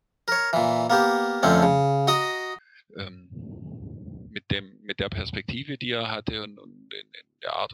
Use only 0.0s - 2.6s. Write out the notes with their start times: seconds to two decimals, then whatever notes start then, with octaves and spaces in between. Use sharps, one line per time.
0.28 A#4 C#5
0.53 A#2 E3
0.90 A#3 B3 G4
1.43 F2 D3 A3 C4 C#4
1.63 C#3
2.07 F#4 D#5 A#5 D#6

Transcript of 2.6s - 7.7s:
ähm, mit dem mit der Perspektive, die er hatte und, und in, in, der Art